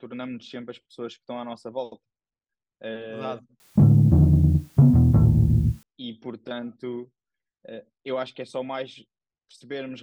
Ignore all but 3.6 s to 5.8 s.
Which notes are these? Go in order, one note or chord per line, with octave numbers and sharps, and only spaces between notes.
A2 D3 G#3
E2 D3 D#3 F3
C#3 B3
E2 B2
A#1 D#2 A2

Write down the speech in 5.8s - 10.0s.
e, portanto, uh, eu acho que é só mais percebermos